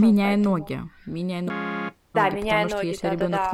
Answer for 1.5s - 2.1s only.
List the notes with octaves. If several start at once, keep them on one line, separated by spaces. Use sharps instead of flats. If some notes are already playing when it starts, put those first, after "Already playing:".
Already playing: F3 G#3 C#4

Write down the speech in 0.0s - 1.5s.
Меняя поэтому... ноги. Меняя ноги.